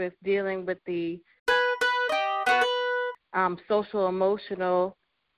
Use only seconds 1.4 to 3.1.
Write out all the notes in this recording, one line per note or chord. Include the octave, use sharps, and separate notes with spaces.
B4 G#5
B4
G4 D#5
B3 F#4 B4
B4